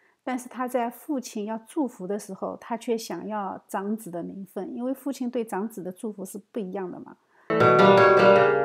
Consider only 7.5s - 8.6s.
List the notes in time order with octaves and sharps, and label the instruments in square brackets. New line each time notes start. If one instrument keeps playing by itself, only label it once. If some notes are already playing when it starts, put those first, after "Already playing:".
Already playing: [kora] E3 A3 D5
B2
G3 A#3 D4
B2 C#5
G3 A#3 D4 C5
C#3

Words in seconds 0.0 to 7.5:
但是他在父亲要祝福的时候，他却想要长子的名分，因为父亲对长子的祝福是不一样的嘛。